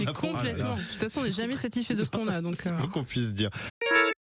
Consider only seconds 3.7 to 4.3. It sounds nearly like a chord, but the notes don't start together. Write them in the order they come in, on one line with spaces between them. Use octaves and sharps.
A#4 C#5 E4 A4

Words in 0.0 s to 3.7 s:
Mais complètement. De toute façon, on n'est jamais satisfait de ce qu'on a. Donc, C'est euh, qu'on puisse dire.